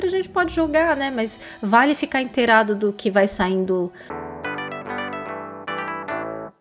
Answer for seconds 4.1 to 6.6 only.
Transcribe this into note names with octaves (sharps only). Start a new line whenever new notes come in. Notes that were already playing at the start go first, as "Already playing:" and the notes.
Already playing: E2 D3 A3
G1 G2 D3 G3 B3 B4
D5
E5
G1 G2 D3 G3 B3
D5
E5
G2 E3 A3
G2 E3 A3 D5
G4
E4
A1 A2 E3 A3 D4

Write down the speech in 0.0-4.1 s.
a gente pode jogar, né? Mas vale ficar inteirado do que vai saindo